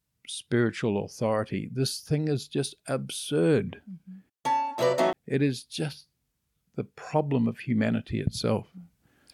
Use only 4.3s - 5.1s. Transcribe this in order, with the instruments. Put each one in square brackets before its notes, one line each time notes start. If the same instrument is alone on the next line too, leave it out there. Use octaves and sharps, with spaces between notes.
[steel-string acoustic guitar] C#4 A5
F2 C3 F#3 F4 B4 D5
E3 F#3 A3 C#4 D#4 F#4